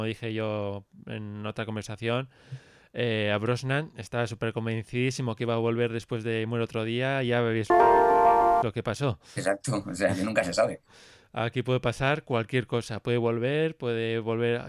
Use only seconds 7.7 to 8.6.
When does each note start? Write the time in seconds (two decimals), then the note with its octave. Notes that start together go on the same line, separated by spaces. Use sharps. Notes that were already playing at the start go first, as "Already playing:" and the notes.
Already playing: A3 F4
7.79 G3 G4 A#4
7.95 D4
8.10 D4
8.24 A#3
8.41 F4